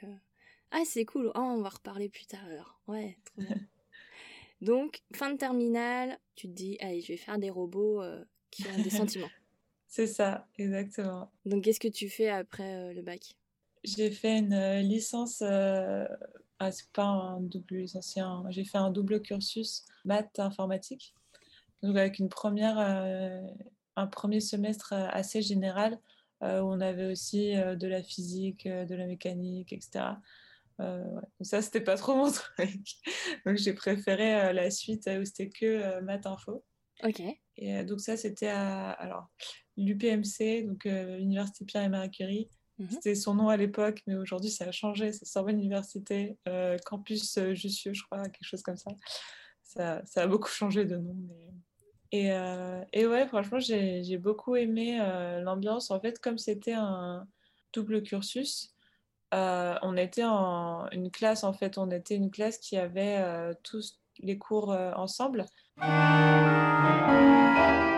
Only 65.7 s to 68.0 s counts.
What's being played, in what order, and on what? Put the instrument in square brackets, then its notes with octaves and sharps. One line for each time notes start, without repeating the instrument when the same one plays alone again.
[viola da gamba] D#3 D4 [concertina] F#5 G5 C#6
[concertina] G#4 A#4
[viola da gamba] D3 F3 D#4
[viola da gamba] A#3 [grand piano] C#4 C#5 [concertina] A#4 G#5 B5
[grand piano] E4 E5 D#7 [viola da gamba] G4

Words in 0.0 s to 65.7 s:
Euh. Ah, c'est cool, oh, on va reparler plus tard, alors. Ouais, trop bien. donc, fin de terminale, tu te dis, allez, je vais faire des robots euh, qui ont des sentiments. C'est ça, exactement. Donc, qu'est-ce que tu fais après le bac? J'ai fait une euh, licence, euh, ah, c'est pas un double licence, j'ai fait un double cursus maths informatique. Donc avec une première, euh, un premier semestre assez général où on avait aussi de la physique, de la mécanique, etc. ouais. Ça, c'était pas trop mon truc. donc, j'ai préféré la suite où c'était que maths info. Ok. Et donc, ça, c'était à alors, l'UPMC, donc l'Université Pierre et Marie Curie. Mhm. C'était son nom à l'époque, mais aujourd'hui, ça a changé. C'est Sorbonne Université, campus Jussieu, je crois, quelque chose comme ça. Ça, ça a beaucoup changé de nom, et, euh, et ouais, franchement, j'ai beaucoup aimé euh, l'ambiance. En fait, comme c'était un double cursus, euh, on était en une classe, en fait, on était une classe qui avait euh, tous les cours euh, ensemble.